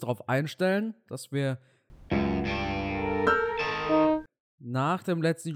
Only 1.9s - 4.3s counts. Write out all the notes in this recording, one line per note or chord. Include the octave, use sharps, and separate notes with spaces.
C#2 F#2
G2 D4
A4 A#4
E6 F6 G6
D#3 A5
D#4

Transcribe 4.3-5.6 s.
nach dem letzten